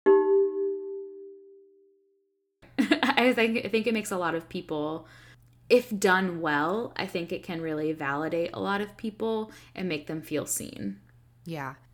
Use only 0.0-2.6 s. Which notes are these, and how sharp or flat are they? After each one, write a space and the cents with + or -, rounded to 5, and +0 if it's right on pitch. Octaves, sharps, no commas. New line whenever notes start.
D#4 +0 G4 +0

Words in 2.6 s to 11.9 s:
I think I think it makes a lot of people if done well, I think it can really validate a lot of people and make them feel seen. Yeah.